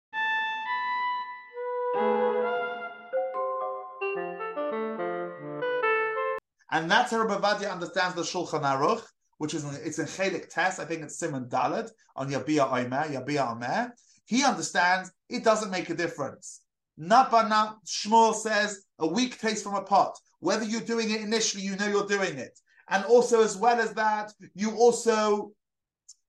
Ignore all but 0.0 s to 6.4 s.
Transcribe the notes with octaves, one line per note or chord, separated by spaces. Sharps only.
A5
B5
B4
A3 G#4
F5
C5 F#5
G4 G#4 C6
D#5 F#5 D6
G4
F3
A4
D4
A3
F3
D3
B4
A4
C5